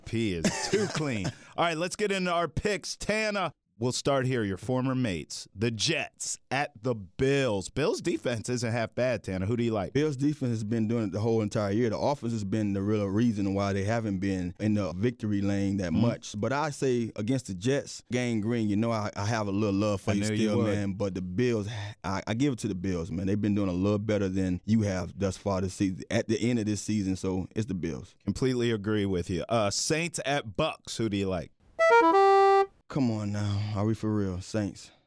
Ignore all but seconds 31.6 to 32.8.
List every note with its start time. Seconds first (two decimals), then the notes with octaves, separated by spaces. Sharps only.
31.79 E5
31.91 A#4
32.02 E4
32.13 G4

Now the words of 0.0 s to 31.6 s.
CP is too clean. All right, let's get into our picks. Tana, we'll start here. Your former mates, the Jets at the Bills. Bills defense isn't half bad, Tanner. Who do you like? Bills defense has been doing it the whole entire year. The offense has been the real reason why they haven't been in the victory lane that Mm-hmm. much. But I say against the Jets, Gang Green, you know I, I have a little love for I you knew you still, man. But the Bills, I, I give it to the Bills, man. They've been doing a little better than you have thus far this season. At the end of this season, so it's the Bills. Completely agree with you. Uh, Saints at Bucks. Who do you like?